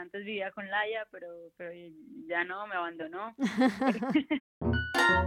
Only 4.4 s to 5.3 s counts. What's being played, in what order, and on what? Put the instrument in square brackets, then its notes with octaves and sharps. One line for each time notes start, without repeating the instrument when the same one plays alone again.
[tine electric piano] E2 A#2
F#6
[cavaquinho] F4 A#5
[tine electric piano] E2 F#3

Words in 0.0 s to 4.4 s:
Antes vivía con Laia, pero, pero ya no, me abandonó.